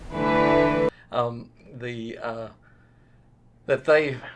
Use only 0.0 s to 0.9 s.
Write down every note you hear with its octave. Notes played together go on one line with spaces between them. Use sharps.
D3 E3 A3 B4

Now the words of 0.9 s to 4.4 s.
um, the uh, that they